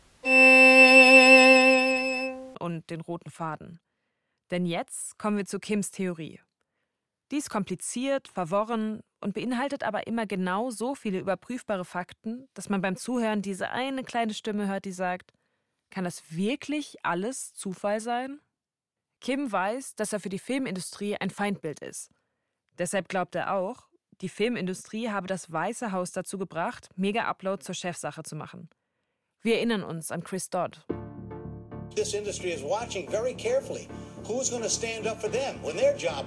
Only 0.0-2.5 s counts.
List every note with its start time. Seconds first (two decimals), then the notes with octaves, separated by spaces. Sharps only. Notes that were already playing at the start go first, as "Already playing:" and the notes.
0.28 C4 E7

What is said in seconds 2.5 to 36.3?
und den roten Faden. Denn jetzt kommen wir zu Kims Theorie. Die ist kompliziert, verworren und beinhaltet aber immer genau so viele überprüfbare Fakten, dass man beim Zuhören diese eine kleine Stimme hört, die sagt, kann das wirklich alles Zufall sein? Kim weiß, dass er für die Filmindustrie ein Feindbild ist. Deshalb glaubt er auch, die Filmindustrie habe das Weiße Haus dazu gebracht, Mega Upload zur Chefsache zu machen. Wir erinnern uns an Chris Dodd. This industry is watching very carefully. Who's going to stand up for them when their job